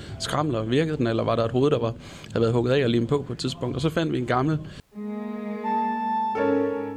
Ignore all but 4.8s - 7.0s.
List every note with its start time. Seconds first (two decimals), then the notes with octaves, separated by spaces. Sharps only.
4.96 G#3 A#3
5.64 A5
6.35 G#2 C#4 A4 A#4 C#5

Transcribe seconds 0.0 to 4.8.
skramler, virkede den, eller var der et hoved, der var, havde været hugget af og limet på på et tidspunkt. Og så fandt vi en gammel